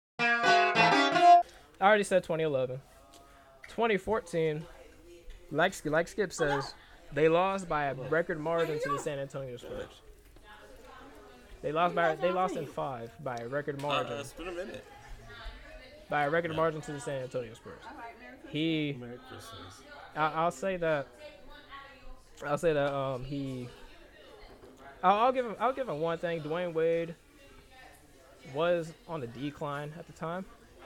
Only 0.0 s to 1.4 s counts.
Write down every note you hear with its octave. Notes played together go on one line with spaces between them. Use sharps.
A#3
G#3 F#4 B4
G#2 E3 A3
C#4 D#4 G4
E4 F4